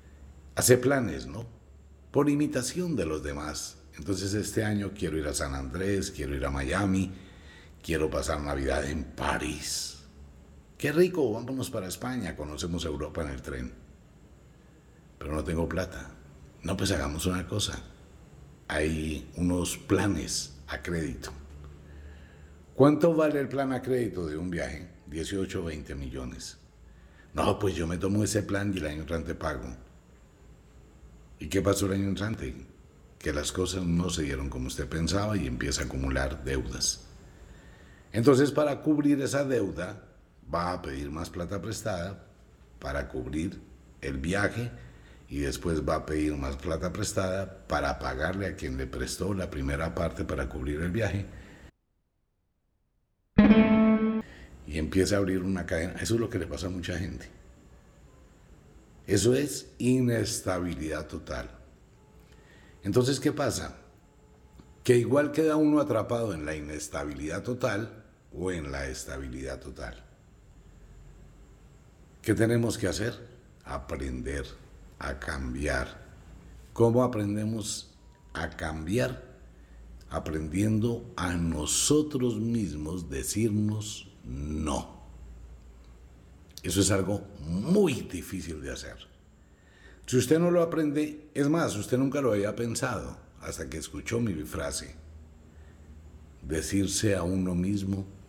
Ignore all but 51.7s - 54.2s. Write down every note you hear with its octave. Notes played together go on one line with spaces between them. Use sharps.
G#3
C#4
A3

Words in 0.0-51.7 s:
hace planes, ¿no? Por imitación de los demás. Entonces este año quiero ir a San Andrés, quiero ir a Miami, quiero pasar Navidad en París. Qué rico, vámonos para España, conocemos Europa en el tren. Pero no tengo plata. No, pues hagamos una cosa. Hay unos planes a crédito. ¿Cuánto vale el plan a crédito de un viaje? 18 o 20 millones. No, pues yo me tomo ese plan y el año entrante pago. ¿Y qué pasó el año entrante? Que las cosas no se dieron como usted pensaba y empieza a acumular deudas. Entonces, para cubrir esa deuda, va a pedir más plata prestada para cubrir el viaje y después va a pedir más plata prestada para pagarle a quien le prestó la primera parte para cubrir el viaje